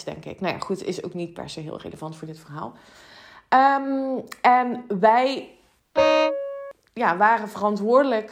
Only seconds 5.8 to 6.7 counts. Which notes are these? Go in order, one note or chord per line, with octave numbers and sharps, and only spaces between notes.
D#4 C#5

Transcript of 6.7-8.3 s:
ja, waren verantwoordelijk